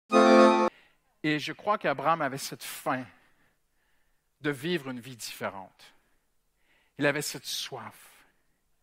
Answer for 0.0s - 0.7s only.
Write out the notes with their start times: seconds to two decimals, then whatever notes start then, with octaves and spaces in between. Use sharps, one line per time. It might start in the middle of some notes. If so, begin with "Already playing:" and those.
0.12 A3 C4 F4 A4 D#6
0.25 D6
0.38 D#6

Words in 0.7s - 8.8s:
Et je crois qu'Abraham avait cette faim de vivre une vie différente. Il avait cette soif.